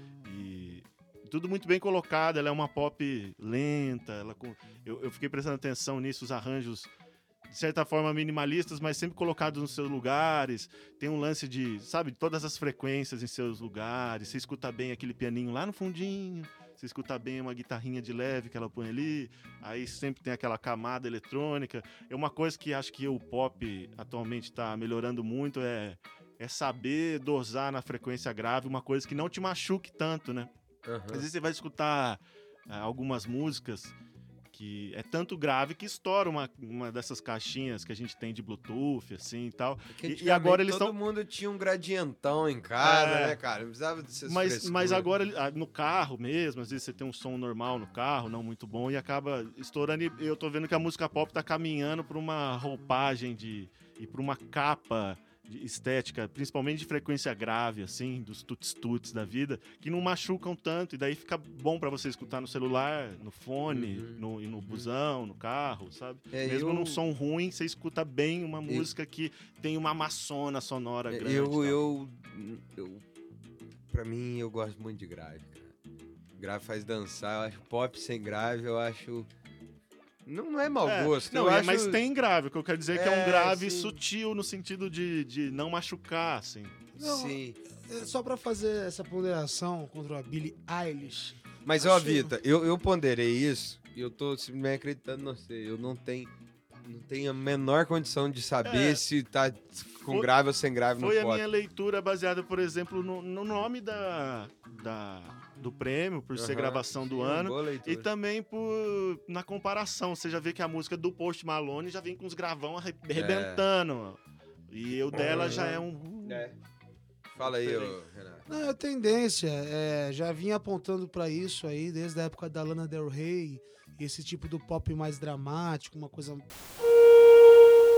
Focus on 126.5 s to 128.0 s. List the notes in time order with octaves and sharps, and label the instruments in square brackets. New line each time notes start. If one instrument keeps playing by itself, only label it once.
[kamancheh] A#4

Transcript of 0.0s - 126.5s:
e tudo muito bem colocado. Ela é uma pop lenta. Ela eu, eu fiquei prestando atenção nisso, os arranjos, de certa forma, minimalistas, mas sempre colocados nos seus lugares. Tem um lance de, sabe, todas as frequências em seus lugares. Você escuta bem aquele pianinho lá no fundinho. Você escuta bem uma guitarrinha de leve que ela põe ali. Aí sempre tem aquela camada eletrônica. É uma coisa que acho que o pop atualmente está melhorando muito é, é saber dosar na frequência grave uma coisa que não te machuque tanto, né? Aham. Às vezes você vai escutar ah, algumas músicas que é tanto grave que estoura uma, uma dessas caixinhas que a gente tem de Bluetooth, assim e tal. Porque E- e agora eles todo tão- mundo tinha um gradientão em casa, É. né, cara? Não precisava Mas, mas agora, ah, no carro mesmo, às vezes você tem um som normal no carro, não muito bom, e acaba estourando. E eu tô vendo que a música pop tá caminhando pra uma roupagem de. e pra uma capa de estética, principalmente de frequência grave, assim, dos tuts-tuts da vida, que não machucam tanto, e daí fica bom pra você escutar no celular, no fone, Uhum. no, e no busão, no carro, sabe? É, Mesmo eu- num som ruim, você escuta bem uma música que tem uma maçona sonora grande. É, Eu, tal. eu, eu. Pra mim, eu gosto muito de grave, cara. Grave faz dançar, eu acho pop sem grave, eu acho. Não, não é mau É, gosto. Não, eu é, acho... mas tem grave, o que eu quero dizer é que é É, um grave sim. sutil no sentido de, de não machucar, assim. Não, Sim. É, Só pra fazer essa ponderação contra a Billie Eilish. Mas, ó, Vita, eu, eu ponderei isso e eu tô simplesmente acreditando no você. Eu não tenho, não tenho a menor condição de saber É. se tá com Foi- grave ou sem grave Foi no a minha leitura baseada, por exemplo, no, no nome da, da, do prêmio, por ser Aham, gravação do sim, ano. boa E também por na comparação, você já vê que a música do Post Malone já vem com os gravão arre- arrebentando. E o dela já é um. É. Fala aí, ô, Renato. Não, é tendência. é, já vinha apontando pra isso aí desde a época da Lana Del Rey. Esse tipo do pop mais dramático, uma coisa